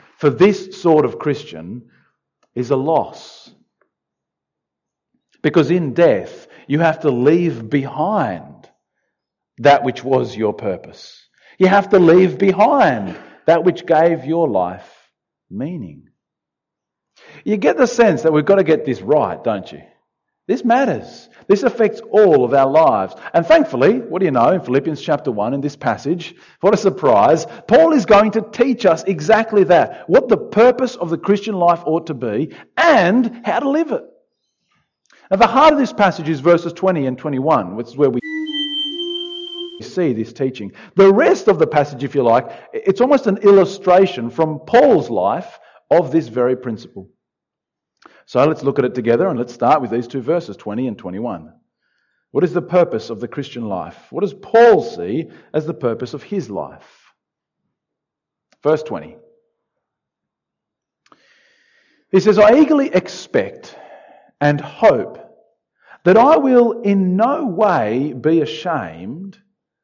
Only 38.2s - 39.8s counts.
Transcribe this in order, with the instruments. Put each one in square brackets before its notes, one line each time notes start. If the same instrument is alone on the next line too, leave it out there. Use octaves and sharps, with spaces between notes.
[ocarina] D#4 [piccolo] B6
[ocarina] D4 [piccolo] G7
[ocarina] F4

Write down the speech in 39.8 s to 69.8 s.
see this teaching. The rest of the passage, if you like, it's almost an illustration from Paul's life of this very principle. So let's look at it together and let's start with these two verses, 20 and 21. What is the purpose of the Christian life? What does Paul see as the purpose of his life? Verse 20. He says, I eagerly expect and hope that I will in no way be ashamed,